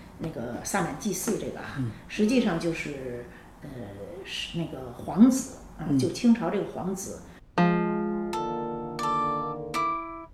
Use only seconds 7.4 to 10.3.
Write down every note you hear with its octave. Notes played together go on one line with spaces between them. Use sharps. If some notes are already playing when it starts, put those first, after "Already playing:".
F3 G#3
D3 D#3 A#3 A4
A4 D5
E4 D6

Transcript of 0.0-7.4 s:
那个萨满祭祀这个啊，实际上就是呃是那个皇子啊，就清朝这个皇子